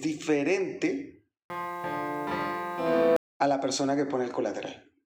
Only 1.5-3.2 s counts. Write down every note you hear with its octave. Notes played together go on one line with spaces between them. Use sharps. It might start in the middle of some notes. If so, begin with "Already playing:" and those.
Already playing: F3
D3 F3
G3
F3
E3 C4
B3
A3
B3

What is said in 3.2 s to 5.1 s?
a la persona que pone el colateral.